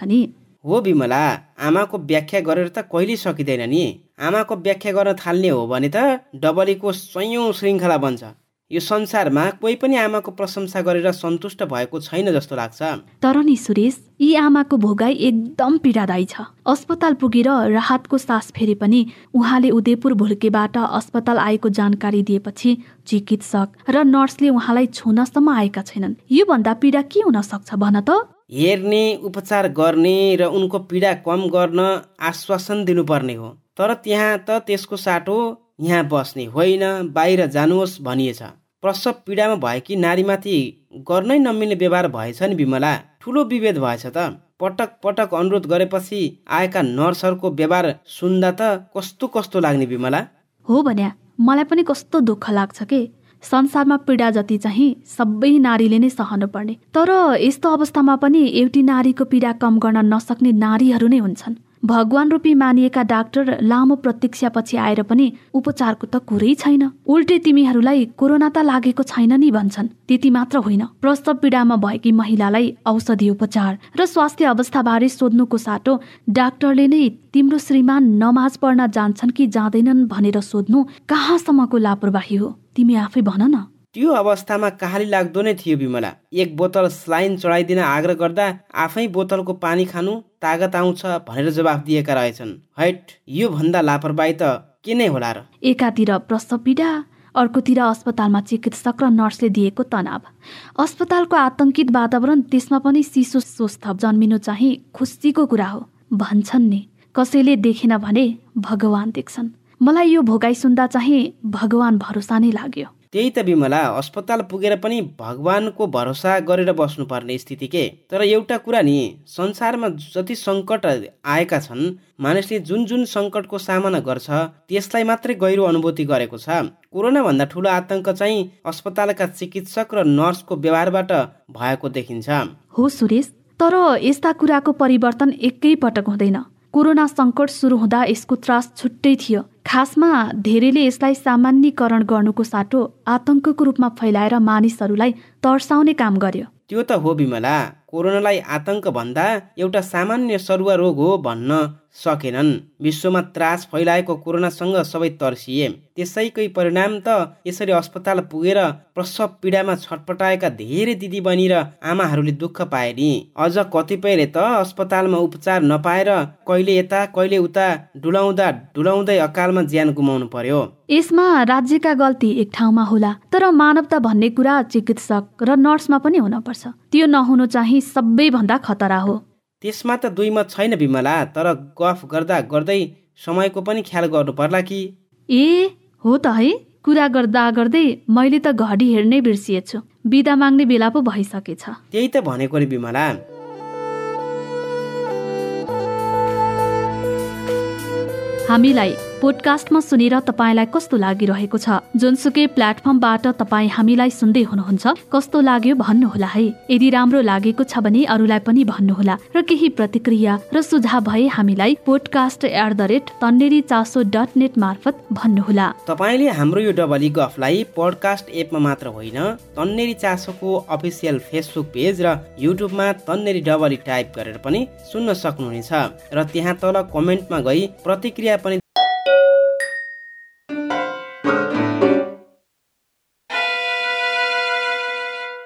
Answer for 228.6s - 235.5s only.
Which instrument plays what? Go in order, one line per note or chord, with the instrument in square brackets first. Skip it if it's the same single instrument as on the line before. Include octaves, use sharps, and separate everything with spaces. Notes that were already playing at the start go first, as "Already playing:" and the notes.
[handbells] F#5
C#5
A#6
[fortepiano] D4
C5 F5 F#5 B5
D3 G#3 C5 C#5 D#6 F6
A2 B3 D4
G3 C#4 D4 F#4 C#5 D5
[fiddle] B4 F5